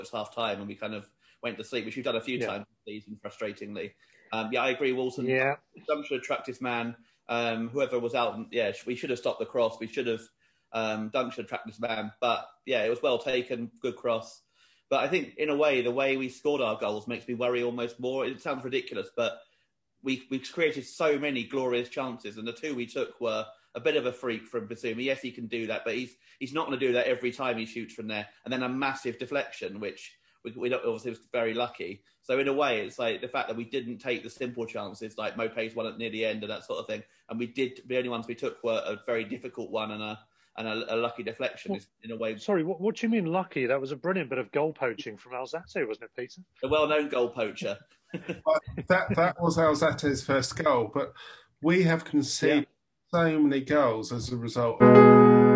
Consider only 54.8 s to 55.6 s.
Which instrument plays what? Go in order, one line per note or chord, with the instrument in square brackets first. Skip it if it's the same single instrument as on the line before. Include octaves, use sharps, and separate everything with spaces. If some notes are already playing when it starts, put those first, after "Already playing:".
Already playing: [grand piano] B2 G#3 B3 G#4
G#4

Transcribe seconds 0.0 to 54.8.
was half time and we kind of went to sleep, which we've done a few Yeah. times this season, frustratingly. Um, yeah, I agree. Wilson, Yeah. some should attract his man. Um, whoever was out, yeah, we should have stopped the cross. We should have. Um, Dunk should attract his man, but yeah, it was well taken, good cross. But I think in a way, the way we scored our goals makes me worry almost more. It sounds ridiculous, but we we created so many glorious chances, and the two we took were a bit of a freak from Bissouma. Yes, he can do that, but he's he's not going to do that every time he shoots from there. And then a massive deflection, which we, we don't, obviously was very lucky. So in a way, it's like the fact that we didn't take the simple chances, like Mope's one at near the end and that sort of thing, and we did. The only ones we took were a very difficult one and a and a, a lucky deflection. is in a way, Sorry, what, what do you mean lucky? That was a brilliant bit of goal poaching from Alzate, wasn't it, Peter? a well-known goal poacher. that that was Alzate's first goal, but we have conceded so many goals as a result